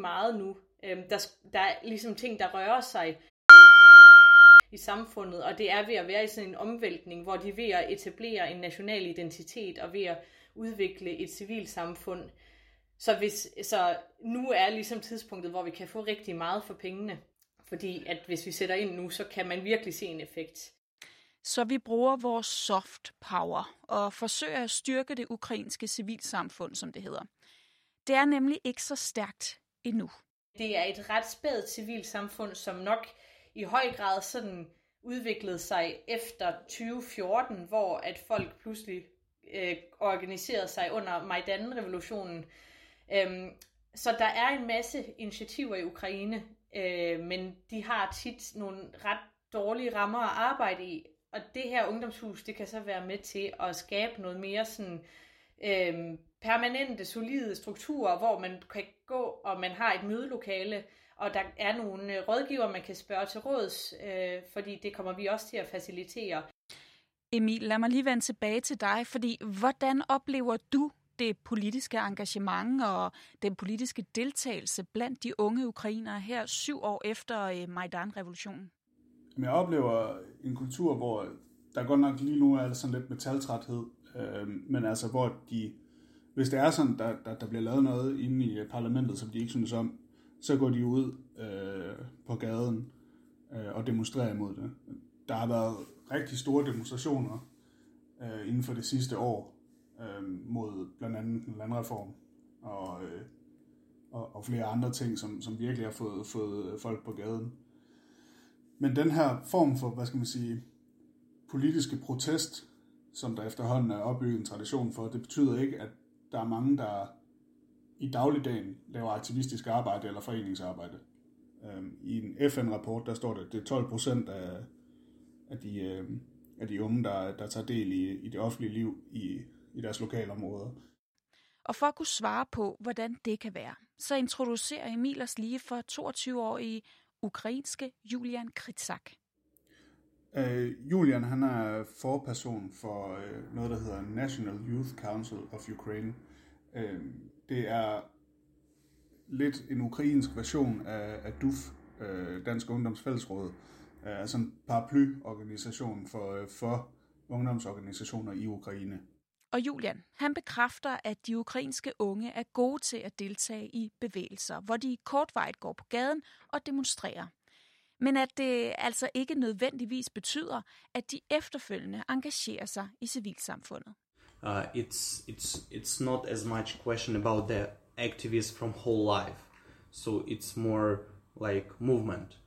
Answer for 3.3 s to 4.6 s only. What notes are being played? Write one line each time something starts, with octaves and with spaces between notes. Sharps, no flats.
F6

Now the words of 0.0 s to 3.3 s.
meget nu. Øhm, der, der er ligesom ting, der rører sig